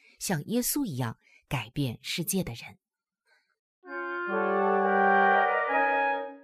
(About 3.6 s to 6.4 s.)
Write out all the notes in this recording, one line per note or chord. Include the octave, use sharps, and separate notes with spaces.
C#4 F4 G6
G3 G4 A4 C#5 D5 F#5
A#4 B4 D#5 G5
C#4 D#4 G#5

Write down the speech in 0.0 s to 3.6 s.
像耶稣一样改变世界的人，